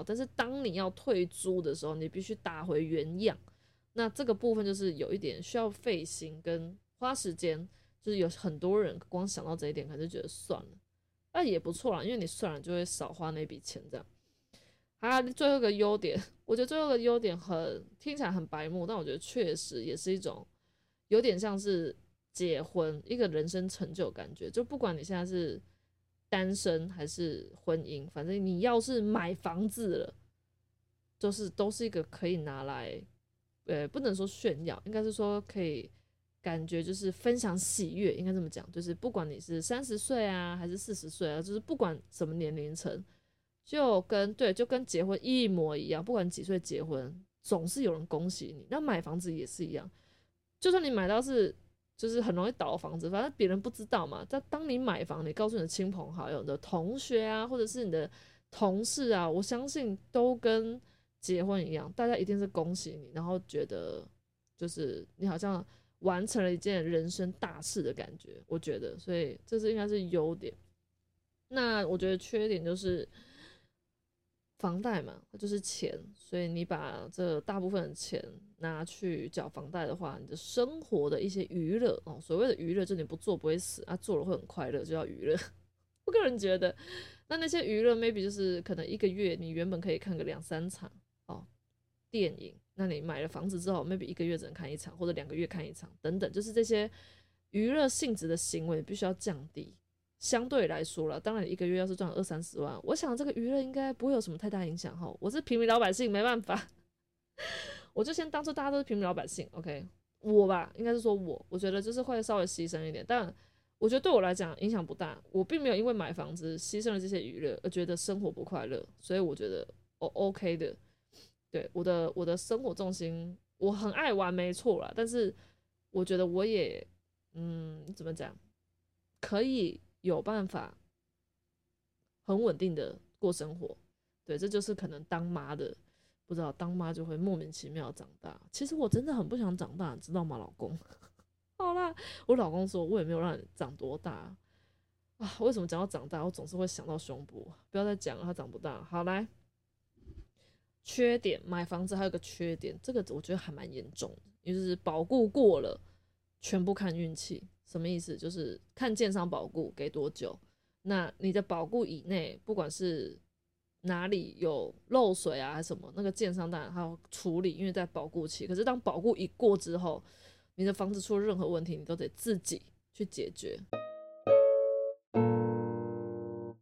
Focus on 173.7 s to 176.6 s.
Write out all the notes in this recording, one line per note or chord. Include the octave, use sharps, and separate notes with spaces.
D#5
A4 C#5 D#5
G2 A#2 A4